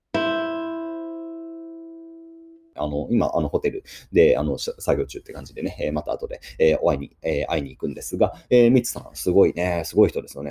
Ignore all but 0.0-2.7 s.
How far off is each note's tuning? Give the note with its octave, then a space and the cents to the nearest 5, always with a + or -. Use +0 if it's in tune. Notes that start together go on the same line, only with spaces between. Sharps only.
E4 +0 C5 +0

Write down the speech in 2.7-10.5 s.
あの、今、あの、ホテルで、あの、作業中って感じでね、えー、また後で、えー、お会いに、えー、会いに行くんですが、えー、三津さん、すごいね、すごい人ですよね。